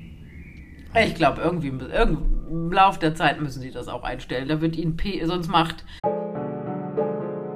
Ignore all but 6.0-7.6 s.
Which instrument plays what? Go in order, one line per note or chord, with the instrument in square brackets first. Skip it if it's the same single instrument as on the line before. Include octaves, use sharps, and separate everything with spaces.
[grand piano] F3 G#3 [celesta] A4 D5 G#5
[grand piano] B2 D3
D3 F#3
[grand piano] F3 G#3 [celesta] A4 D5 G#5
[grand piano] F3 G#3